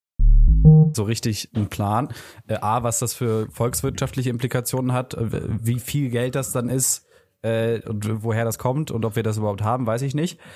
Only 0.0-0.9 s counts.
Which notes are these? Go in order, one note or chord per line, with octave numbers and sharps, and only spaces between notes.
D1
G#1
D#3